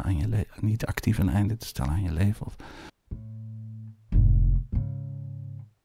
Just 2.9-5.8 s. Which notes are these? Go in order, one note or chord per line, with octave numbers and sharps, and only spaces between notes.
A2
F1 G#2
G#2 C#3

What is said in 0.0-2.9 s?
aan je leven, niet actief een einde te stellen aan je leven. Of